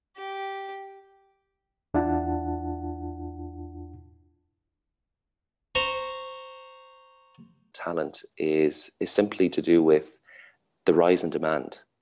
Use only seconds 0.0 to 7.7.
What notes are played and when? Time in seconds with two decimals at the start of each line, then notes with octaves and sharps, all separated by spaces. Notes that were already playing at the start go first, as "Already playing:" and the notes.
0.17 G4
1.94 E2 D4 E4 F4 F#5 A5
5.75 C5 A#5 C#6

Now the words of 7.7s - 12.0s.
talent, is is simply to do with the rise in demand